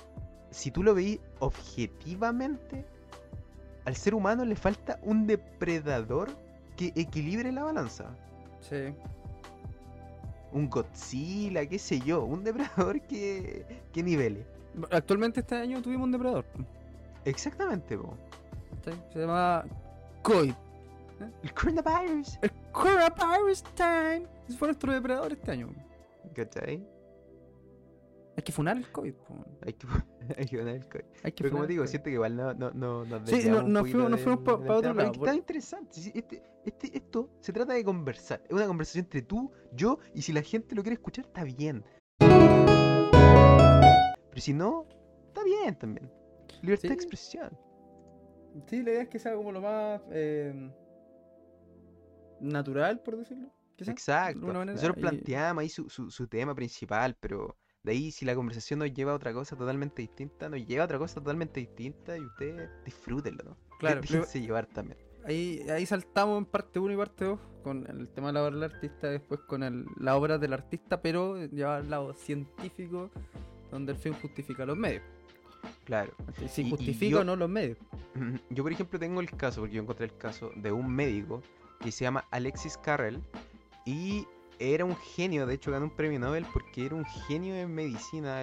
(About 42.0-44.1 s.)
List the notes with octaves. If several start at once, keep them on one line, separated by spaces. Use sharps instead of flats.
C#3 E3 G#3 G#4
F#4
E4
F#4
G#4
E2 C#3 G#3 B3 B4
C#5
E5
F#5